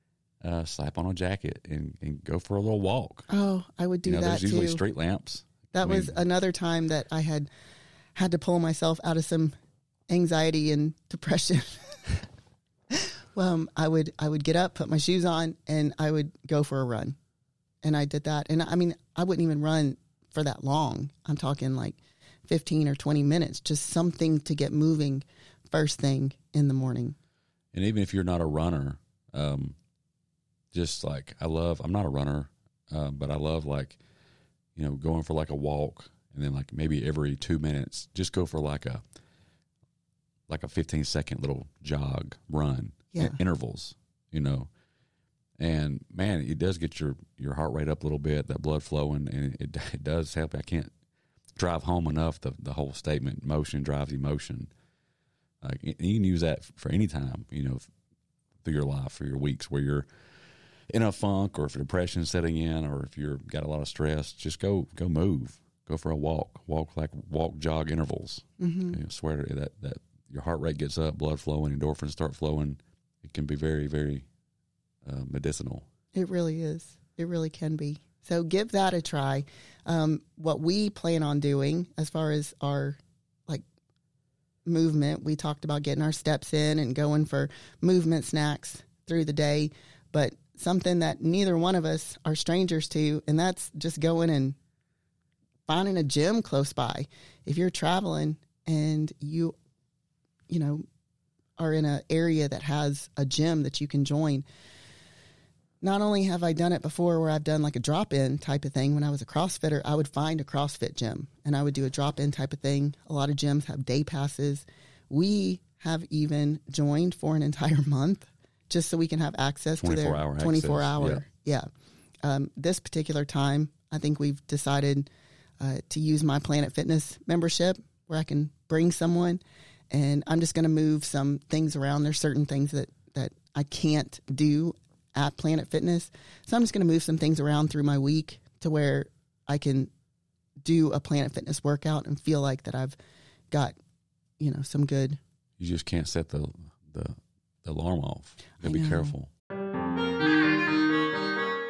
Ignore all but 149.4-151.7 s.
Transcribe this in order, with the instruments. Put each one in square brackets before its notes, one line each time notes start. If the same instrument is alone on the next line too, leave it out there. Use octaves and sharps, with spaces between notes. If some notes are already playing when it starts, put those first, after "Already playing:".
[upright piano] G3
F2
[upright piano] A#3 [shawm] A#4
[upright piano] D#3 [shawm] G4
[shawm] G#4
G4
[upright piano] G3 [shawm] F4
[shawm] F4
[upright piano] D#3 [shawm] D#4
[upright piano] A#3 [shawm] C#4
[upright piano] G3 [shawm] D#4
[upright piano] A#3 [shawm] C#4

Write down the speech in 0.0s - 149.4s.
uh, slap on a jacket and, and go for a little walk. Oh, I would do you know, that there's usually too. street lamps. That I mean, was another time that I had had to pull myself out of some anxiety and depression. well, um, I would I would get up, put my shoes on, and I would go for a run. And I did that. And I mean, I wouldn't even run for that long. I'm talking like 15 or 20 minutes, just something to get moving first thing in the morning. and even if you're not a runner, um, just like I love, I'm not a runner, uh, but I love like you know going for like a walk, and then like maybe every two minutes, just go for like a like a 15 second little jog run Yeah. in- intervals, you know. And man, it does get your your heart rate up a little bit, that blood flowing, and it it does help. I can't drive home enough the the whole statement: motion drives emotion. Like you can use that for any time, you know, through your life for your weeks where you're in a funk, or if depression's setting in, or if you're got a lot of stress. Just go go move, go for a walk, walk like walk jog intervals. Mm-hmm. I swear to you that that your heart rate gets up, blood flowing, endorphins start flowing. It can be very very uh, medicinal. It really is. It really can be. So give that a try. Um, what we plan on doing as far as our like movement, we talked about getting our steps in and going for movement snacks through the day, but something that neither one of us are strangers to, and that's just going and finding a gym close by. If you're traveling and you, you know, are in an area that has a gym that you can join, not only have I done it before where I've done like a drop in type of thing when I was a CrossFitter, I would find a CrossFit gym and I would do a drop in type of thing. A lot of gyms have day passes. We have even joined for an entire month just so we can have access to their 24 hour 24 access, hour. Yeah. Um, this particular time, I think we've decided uh, to use my Planet Fitness membership where I can bring someone and I'm just going to move some things around. There's certain things that, that I can't do at Planet Fitness. So I'm just going to move some things around through my week to where I can do a Planet Fitness workout and feel like that I've got, you know, some good. You just can't set the the, the alarm off. You gotta be careful.